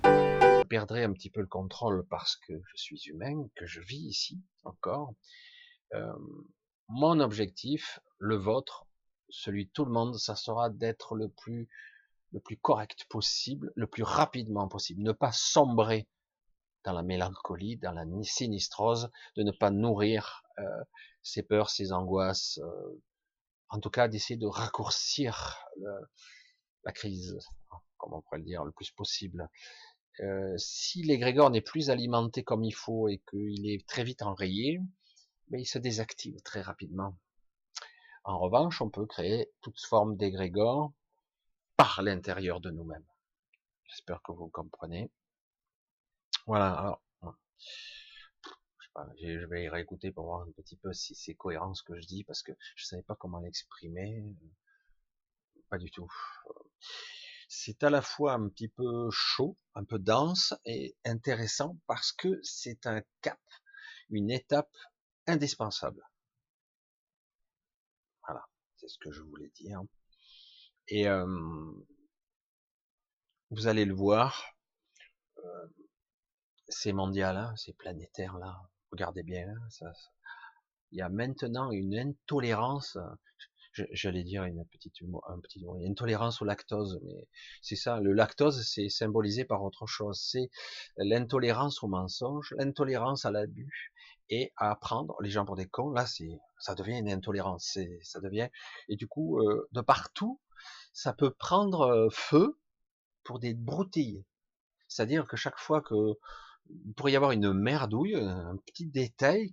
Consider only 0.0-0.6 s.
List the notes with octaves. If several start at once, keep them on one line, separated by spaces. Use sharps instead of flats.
D3 G3 G4 B4
G4 B4